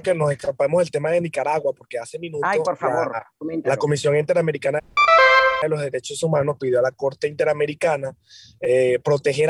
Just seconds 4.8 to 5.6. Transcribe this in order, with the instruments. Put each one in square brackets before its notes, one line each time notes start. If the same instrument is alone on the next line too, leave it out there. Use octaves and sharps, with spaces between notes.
[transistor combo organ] D6
E5
C5